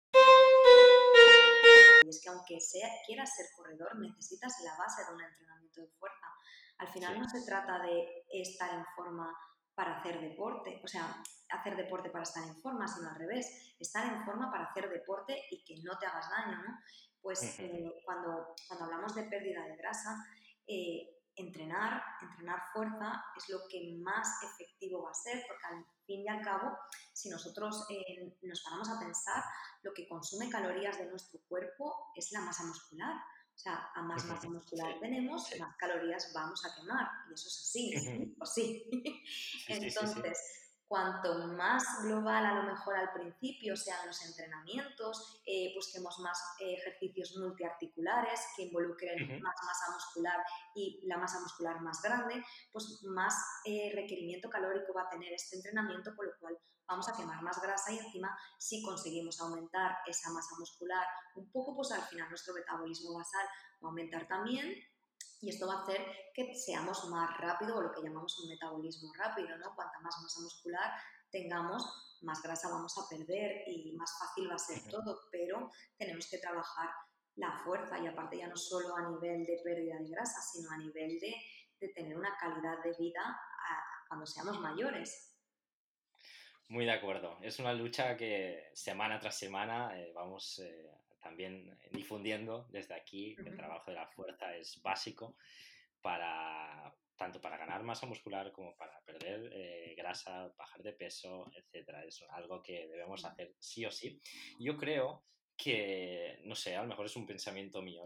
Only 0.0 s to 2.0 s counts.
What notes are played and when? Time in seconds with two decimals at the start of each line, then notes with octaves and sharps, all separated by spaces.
0.14 C5
0.65 B4
1.15 A#4
1.64 A#4